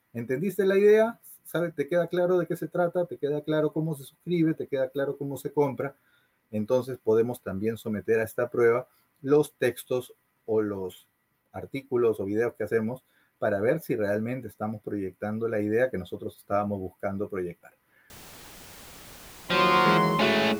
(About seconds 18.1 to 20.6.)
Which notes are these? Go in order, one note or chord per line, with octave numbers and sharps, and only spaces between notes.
D#2 F3 F#3 C6
E3 G#3 A#3
A2 G#3 A3 C#4 F#4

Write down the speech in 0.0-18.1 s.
¿Entendiste la idea? ¿Sabe? ¿Te queda claro de qué se trata? ¿Te queda claro cómo se suscribe? ¿Te queda claro cómo se compra? Entonces podemos también someter a esta prueba los textos o los artículos o videos que hacemos para ver si realmente estamos proyectando la idea que nosotros estábamos buscando proyectar.